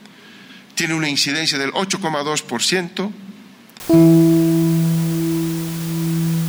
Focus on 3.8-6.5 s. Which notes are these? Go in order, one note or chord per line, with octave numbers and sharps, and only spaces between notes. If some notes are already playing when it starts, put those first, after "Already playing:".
E3 E4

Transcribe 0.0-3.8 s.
Tiene una incidencia del 8,2%